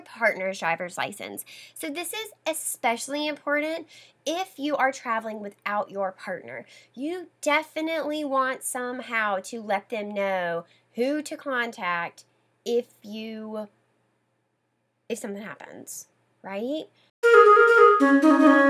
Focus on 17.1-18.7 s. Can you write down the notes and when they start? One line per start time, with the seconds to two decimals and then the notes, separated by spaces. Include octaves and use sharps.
17.23 A#4
17.34 G#4
17.45 G#4
17.56 A#4
17.68 A#4
17.78 G#4
18.00 C#4
18.22 D#4
18.31 C#4
18.39 D#4
18.47 C#4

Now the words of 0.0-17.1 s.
partner's driver's license. So, this is especially important if you are traveling without your partner. You definitely want somehow to let them know who to contact if you if something happens, right?